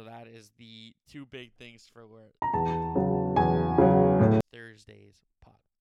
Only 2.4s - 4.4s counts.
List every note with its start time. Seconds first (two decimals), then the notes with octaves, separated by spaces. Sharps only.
2.42 A#5
2.53 E2 A5
2.95 C#3 F#3
3.36 E2 G#5
3.78 C#3 F#3
4.19 A2